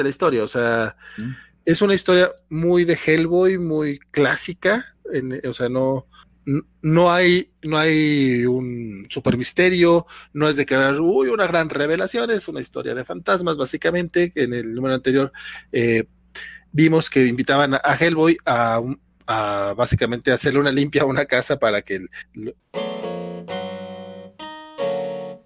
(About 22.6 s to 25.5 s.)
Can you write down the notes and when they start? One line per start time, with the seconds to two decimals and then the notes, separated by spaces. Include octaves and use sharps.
22.74 E2 F#3 A3 C#5 D5 C6
23.02 F2 A#3 C#5
23.48 G2 F#3 F#4 C6
24.40 D#4 A#5
24.78 D3 F#3 A#3 C#4 A#4 C#5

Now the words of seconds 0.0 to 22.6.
la historia. O sea, mm. es una historia muy de Hellboy, muy clásica. En, o sea, no, no hay, no hay un super misterio, no es de que uy, una gran revelación, es una historia de fantasmas, básicamente. En el número anterior eh, vimos que invitaban a, Hellboy a, básicamente hacerle una limpia a una casa para que